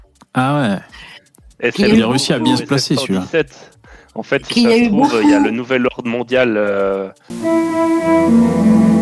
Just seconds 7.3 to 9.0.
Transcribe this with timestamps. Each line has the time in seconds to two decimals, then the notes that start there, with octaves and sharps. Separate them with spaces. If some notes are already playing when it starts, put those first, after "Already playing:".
Already playing: A#2 F3
7.43 E4
7.72 E4
8.02 F2 E3 G3 E4
8.32 A#3
8.62 A3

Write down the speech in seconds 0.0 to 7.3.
Ah ouais. Et Qui c'est a réussi à bien se placer, celui-là. 717. En fait, si Qui ça a se eu trouve, il y a le nouvel ordre mondial euh,